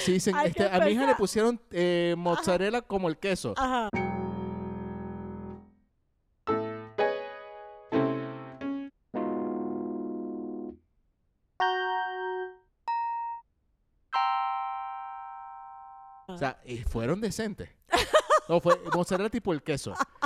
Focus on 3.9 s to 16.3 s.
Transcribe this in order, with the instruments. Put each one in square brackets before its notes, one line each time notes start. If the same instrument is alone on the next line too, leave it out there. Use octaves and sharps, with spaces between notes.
[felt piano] E1 F#3 G5 C#7
[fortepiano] A2 A4 E6
G#4 B4 C#5 D#5 G#5
C3 A3 C4 C#4 E4 A4
C#4
[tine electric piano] G#3 B3 D#4 F4 F#4
[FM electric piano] F#4 A#5 G6
[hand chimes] A#5
[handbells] G5 A#5 C6 E6 G6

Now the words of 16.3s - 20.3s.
O sea, y fueron decentes. No, fue mozzarella tipo el queso.